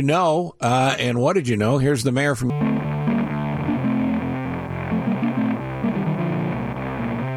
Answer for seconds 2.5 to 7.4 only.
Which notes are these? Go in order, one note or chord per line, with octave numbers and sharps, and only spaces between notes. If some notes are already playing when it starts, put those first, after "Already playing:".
Already playing: D3
D2 A3 C4
D3
D2 G3 A#3
D2
F1
A#3 D4
C3
A3 C4
F2
C3
F1
F1
C3 F3 A3
G3 A#3
C3
A#3 D4
A#2 A3 C4
C2
C2 G3 A#3
D#3 G3
C2 D#3 G3
D3 F3
A#2
C2
C2
A#2
C3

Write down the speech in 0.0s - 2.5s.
you know, uh, and what did you know? Here's the mayor from